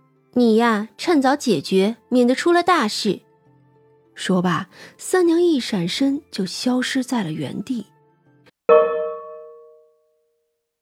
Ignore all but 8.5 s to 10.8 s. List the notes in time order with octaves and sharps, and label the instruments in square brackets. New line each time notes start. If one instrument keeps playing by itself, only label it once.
[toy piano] A#4 D#5 C#6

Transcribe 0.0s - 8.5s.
你呀，趁早解决，免得出了大事。说罢，三娘一闪身就消失在了原地。